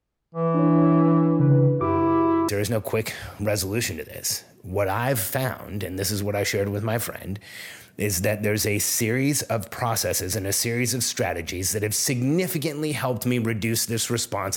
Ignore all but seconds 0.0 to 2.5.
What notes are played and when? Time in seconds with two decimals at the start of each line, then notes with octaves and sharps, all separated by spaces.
0.34 E3
0.54 D4 E4 C#5
1.39 C#3 B4
1.81 F#2 E4 F#4 G4 D6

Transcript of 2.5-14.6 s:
There is no quick resolution to this. What I've found, and this is what I shared with my friend, is that there's a series of processes and a series of strategies that have significantly helped me reduce this response.